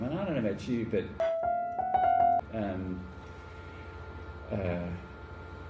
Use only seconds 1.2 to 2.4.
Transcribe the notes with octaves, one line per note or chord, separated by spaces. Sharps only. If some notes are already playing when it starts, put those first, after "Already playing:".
Already playing: E5
F5
F#5
F#5
F5
F5